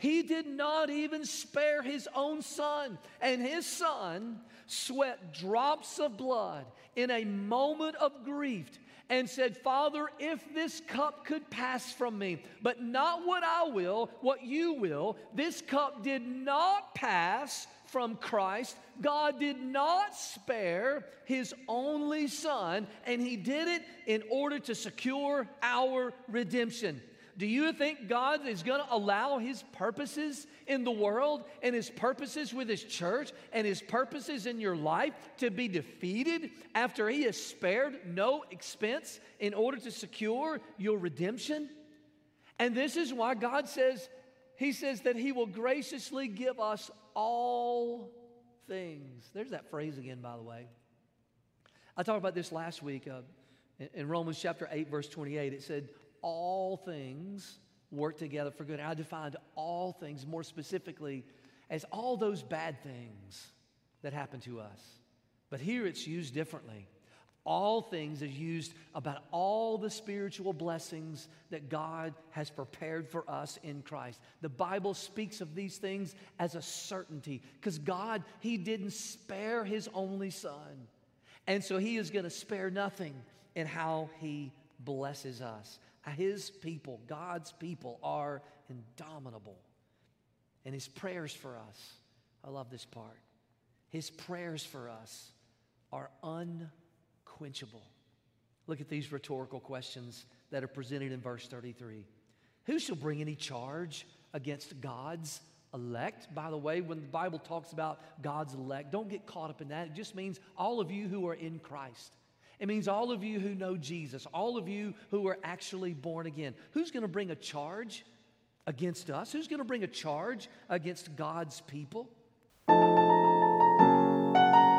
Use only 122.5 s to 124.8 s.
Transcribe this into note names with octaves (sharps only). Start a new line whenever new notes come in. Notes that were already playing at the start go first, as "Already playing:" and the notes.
F3 A3 D#4 A5
A5
A5
A#5
A#5
A5
A#5
C#3 F#3 A#3 C#4 A5
F#5
A#5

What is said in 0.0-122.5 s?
He did not even spare his own son, and his son sweat drops of blood in a moment of grief and said, Father, if this cup could pass from me, but not what I will, what you will, this cup did not pass from Christ. God did not spare his only son, and he did it in order to secure our redemption. Do you think God is going to allow His purposes in the world and His purposes with His church and His purposes in your life to be defeated after He has spared no expense in order to secure your redemption? And this is why God says, He says that He will graciously give us all things. There's that phrase again, by the way. I talked about this last week uh, in Romans chapter 8, verse 28. It said, all things work together for good. I defined all things more specifically as all those bad things that happen to us. But here it's used differently. All things is used about all the spiritual blessings that God has prepared for us in Christ. The Bible speaks of these things as a certainty because God, He didn't spare His only Son. And so He is going to spare nothing in how He blesses us. His people, God's people, are indomitable. And His prayers for us, I love this part. His prayers for us are unquenchable. Look at these rhetorical questions that are presented in verse 33. Who shall bring any charge against God's elect? By the way, when the Bible talks about God's elect, don't get caught up in that. It just means all of you who are in Christ. It means all of you who know Jesus, all of you who are actually born again. Who's going to bring a charge against us? Who's going to bring a charge against God's people?